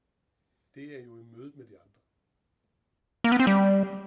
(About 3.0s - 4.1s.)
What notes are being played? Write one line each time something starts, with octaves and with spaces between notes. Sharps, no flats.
A#3
B3
C4
G3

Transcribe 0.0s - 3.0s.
Det er jo i mødet med de andre.